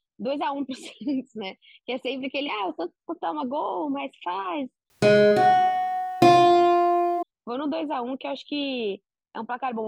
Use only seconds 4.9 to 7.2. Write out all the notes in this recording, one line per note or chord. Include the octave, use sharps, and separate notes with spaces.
G#3
F#4
F4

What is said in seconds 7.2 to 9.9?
Vou no 2x1, que eu acho que é um placar bom.